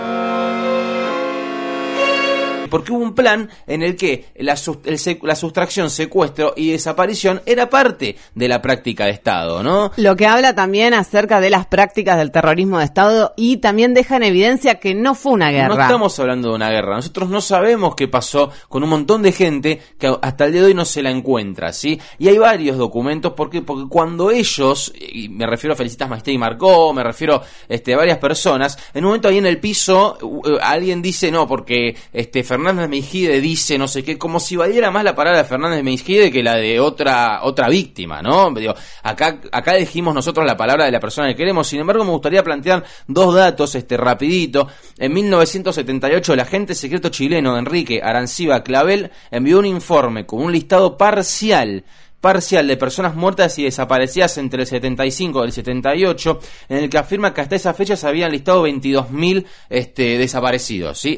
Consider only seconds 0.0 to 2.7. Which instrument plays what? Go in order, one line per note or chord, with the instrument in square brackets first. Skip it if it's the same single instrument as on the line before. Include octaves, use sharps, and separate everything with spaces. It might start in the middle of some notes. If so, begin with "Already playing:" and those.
Already playing: [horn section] C3 F#3 A#3
[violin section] C5
[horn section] C#3 F3 A3 C#4
[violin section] C#5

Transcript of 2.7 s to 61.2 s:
Porque hubo un plan en el que la, el sustracción, secuestro y desaparición era parte de la práctica de Estado, ¿no? Lo que habla también acerca de las prácticas del terrorismo de Estado y también deja en evidencia que no fue una guerra. No estamos hablando de una guerra. Nosotros no sabemos qué pasó con un montón de gente que hasta el día de hoy no se la encuentra, ¿sí? Y hay varios documentos porque porque cuando ellos, y me refiero a Felicitas Maesté y Marcó, me refiero este, a varias personas, en un momento ahí en el piso uh, alguien dice no, porque este Fernández Mejide dice no sé qué, como si valiera más la palabra de Fernández Mejide que la de otra otra víctima, ¿no? Digo, acá acá dijimos nosotros la palabra de la persona que queremos, sin embargo me gustaría plantear dos datos este rapidito. En 1978 el agente secreto chileno Enrique Aranciba Clavel envió un informe con un listado parcial parcial de personas muertas y desaparecidas entre el 75 y el 78, en el que afirma que hasta esa fecha se habían listado 22.000 este, desaparecidos, ¿sí?